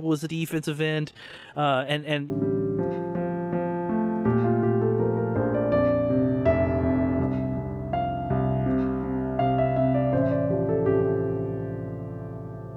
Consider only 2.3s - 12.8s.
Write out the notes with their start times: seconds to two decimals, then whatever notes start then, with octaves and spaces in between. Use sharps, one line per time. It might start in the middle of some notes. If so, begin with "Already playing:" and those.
Already playing: A1 D3 G3
2.42 G3
2.79 F3
3.15 F3
3.52 F3
3.89 A3
4.25 A#2 G4
4.44 F4
4.63 A#2 G4
4.81 A4
5.00 F3 A#4
5.17 A#4
5.36 A#1 C5
5.54 D5
5.72 F2 D5
6.10 C3
6.45 F1 E5
6.83 F2
7.19 C2
7.56 C2
7.92 F3 F5
8.30 C2
8.66 C3
9.03 C3
9.39 C3 F5
9.58 E5
9.76 C3 E5
9.94 D5
10.13 A1 C5
10.22 E5
10.31 D5
10.50 F3 G4
10.69 A4
10.86 A1 G4